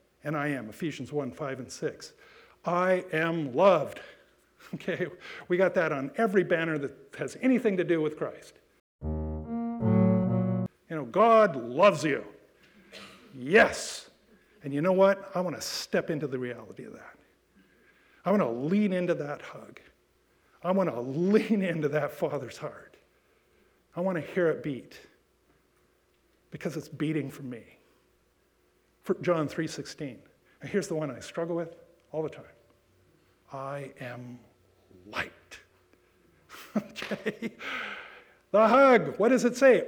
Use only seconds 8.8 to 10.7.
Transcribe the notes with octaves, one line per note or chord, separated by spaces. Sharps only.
D#2
A#3
A2 F#3
A#2 F#3